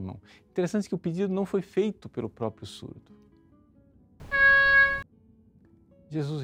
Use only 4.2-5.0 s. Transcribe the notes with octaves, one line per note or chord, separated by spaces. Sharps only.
C#5